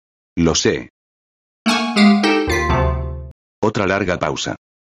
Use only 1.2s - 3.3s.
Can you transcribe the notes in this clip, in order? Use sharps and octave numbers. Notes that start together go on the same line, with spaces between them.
A3 A#3 F#5 G#5 C#6
G#3 G4 F5 F#5
D#4 G4 A4 G5
D#2 F4 B6
D2 C3 F3 A3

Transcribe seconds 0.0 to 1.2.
Lo sé.